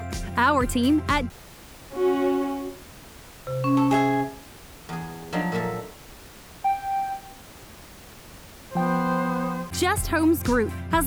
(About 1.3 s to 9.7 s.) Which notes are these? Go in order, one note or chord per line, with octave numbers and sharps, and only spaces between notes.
C#4 F#4
C3
C#4
A4
G#4 E5 G#5
E2 G#4
F3 F#3 D4 D#4
A#2 A4 A#4 E5 A5
G5
F3 B3 C5 G5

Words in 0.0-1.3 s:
Our team at